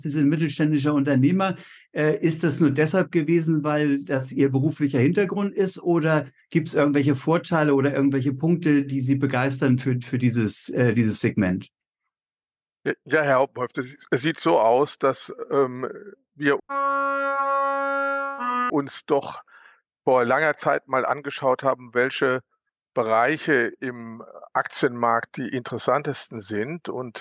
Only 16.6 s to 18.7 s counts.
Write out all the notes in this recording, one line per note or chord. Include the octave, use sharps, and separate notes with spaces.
C#4
C#4
B3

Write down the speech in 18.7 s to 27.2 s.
uns doch vor langer Zeit mal angeschaut haben, welche Bereiche im Aktienmarkt die interessantesten sind. Und